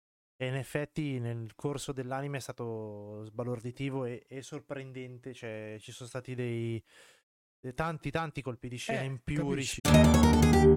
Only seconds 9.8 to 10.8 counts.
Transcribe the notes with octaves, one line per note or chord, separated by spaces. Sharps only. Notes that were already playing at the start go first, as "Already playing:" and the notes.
D#2 D3 D5
D#5
D5
C#5
A#4
A4
G#4
G4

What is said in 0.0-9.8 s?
e in effetti nel corso dell'anime è stato sbalorditivo e, e sorprendente, cioè ci sono stati dei tanti tanti colpi di scena Eh, in più capisci?